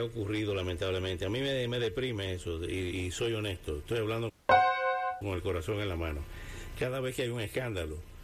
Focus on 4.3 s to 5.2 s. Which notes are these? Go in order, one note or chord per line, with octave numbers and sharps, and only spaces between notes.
C5 F#5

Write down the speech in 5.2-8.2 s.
con el corazón en la mano. Cada vez que hay un escándalo